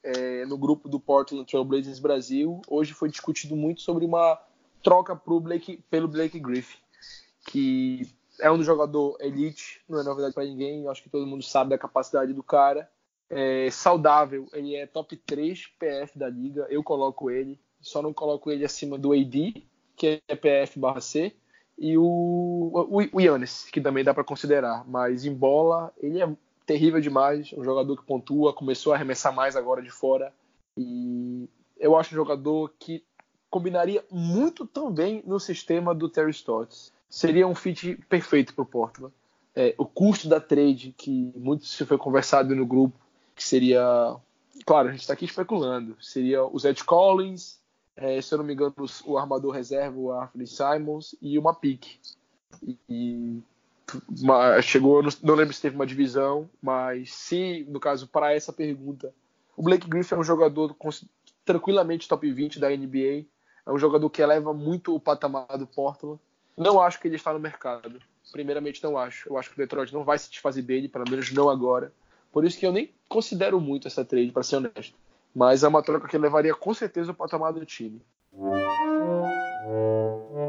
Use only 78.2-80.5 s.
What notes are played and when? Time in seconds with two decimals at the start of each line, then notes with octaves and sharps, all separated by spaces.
78.35 G2
78.51 D5
78.68 A#5
78.79 D#4
78.97 F3
79.22 F#5
79.57 A2
80.29 D3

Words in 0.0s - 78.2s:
É, no grupo do Portland Trail Blazers Brasil, hoje foi discutido muito sobre uma troca Blake, pelo Blake Griffin, que é um jogador elite, não é novidade para ninguém. Eu acho que todo mundo sabe da capacidade do cara. É saudável, ele é top 3 PF da liga. Eu coloco ele só não coloco ele acima do AD, que é PF/C, e o, o, o que também dá para considerar. Mas em bola, ele é terrível demais, um jogador que pontua, começou a arremessar mais agora de fora. E eu acho um jogador que combinaria muito também no sistema do Terry Stotts. Seria um fit perfeito para o Portland. É, o custo da trade, que muito se foi conversado no grupo, que seria. Claro, a gente está aqui especulando. Seria o Zed Collins, é, se eu não me engano, o armador reserva, o Anthony Simons, e uma pique. E, e uma, chegou, não, não lembro se teve uma divisão, mas se, no caso, para essa pergunta, o Blake Griffin é um jogador tranquilamente top 20 da NBA, é um jogador que eleva muito o patamar do Portland. Não acho que ele está no mercado. Primeiramente, não acho. Eu acho que o Detroit não vai se desfazer dele, pelo menos não agora. Por isso que eu nem considero muito essa trade, para ser honesto mas é uma troca que levaria com certeza o patamar do time.